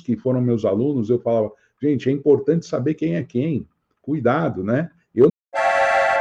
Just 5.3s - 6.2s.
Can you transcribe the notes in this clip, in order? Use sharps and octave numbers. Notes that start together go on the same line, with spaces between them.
C#5 E5 F5 G5 A5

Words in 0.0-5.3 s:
que foram meus alunos, eu falava, gente, é importante saber quem é quem cuidado, né? Eu